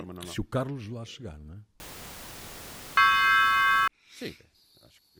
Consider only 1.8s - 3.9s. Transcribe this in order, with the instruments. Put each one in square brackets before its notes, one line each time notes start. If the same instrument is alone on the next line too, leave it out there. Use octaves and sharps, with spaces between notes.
[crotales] C#6 E6 G6 G#6 C7